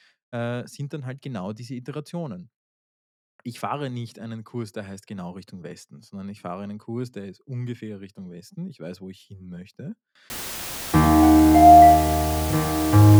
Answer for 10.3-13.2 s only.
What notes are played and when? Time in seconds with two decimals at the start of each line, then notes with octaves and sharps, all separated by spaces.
10.94 D#2
11.23 F#5
11.54 F5
11.82 B6
12.53 D#2
12.92 G#2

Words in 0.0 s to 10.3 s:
äh, sind dann halt genau diese Iterationen. Ich fahre nicht einen Kurs, der heißt genau Richtung Westen, sondern ich fahre einen Kurs, der ist ungefähr Richtung Westen. Ich weiß, wo ich hin möchte.